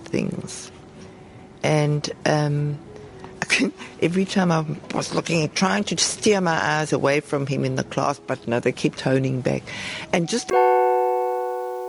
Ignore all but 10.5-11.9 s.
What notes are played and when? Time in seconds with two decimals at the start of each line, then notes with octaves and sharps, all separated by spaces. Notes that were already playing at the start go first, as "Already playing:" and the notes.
10.51 F#4 B4 F#5 A5